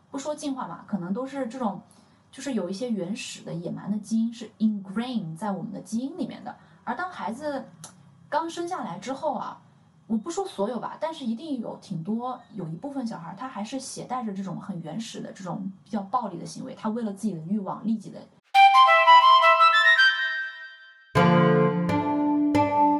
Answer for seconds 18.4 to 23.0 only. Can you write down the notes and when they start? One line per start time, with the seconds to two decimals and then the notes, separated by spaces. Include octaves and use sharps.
18.54 G5
18.74 C6
18.86 E5
19.06 B5
19.21 C6
19.41 E5
19.59 E6
19.72 A6
19.84 A#6
19.97 G6
21.15 D3 F3 A#3
21.89 D4
22.55 D4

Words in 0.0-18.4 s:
不说进化嘛，可能都是这种，就是有一些原始的野蛮的基因是 ingrain 在我们的基因里面的。而当孩子刚生下来之后啊，我不说所有吧，但是一定有挺多有一部分小孩，他还是携带着这种很原始的这种比较暴力的行为，他为了自己的欲望、利己的